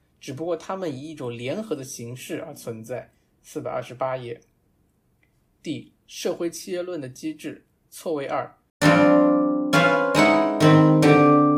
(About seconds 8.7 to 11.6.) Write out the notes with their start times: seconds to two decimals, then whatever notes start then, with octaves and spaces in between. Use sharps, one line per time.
8.82 F3 G3 C4 D4
9.73 C#4 F4 B4 C5 F5
10.15 G#3 D#4 E4 F#5
10.60 D#3 C4 B5
11.02 D3 G4